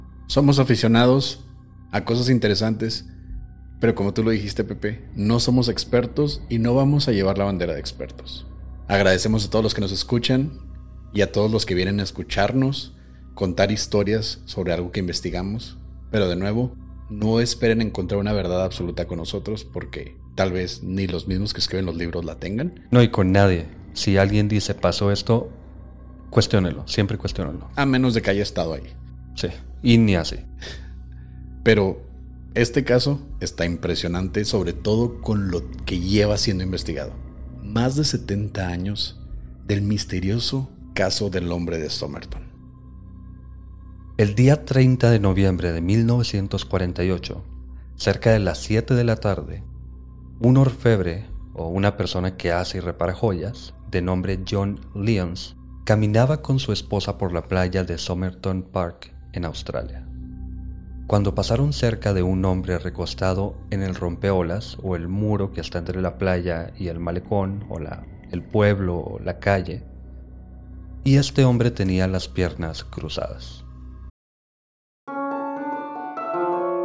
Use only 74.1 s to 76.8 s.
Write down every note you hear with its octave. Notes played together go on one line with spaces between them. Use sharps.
C#4
A5
D4
D5
F#5
E5
F3
C#5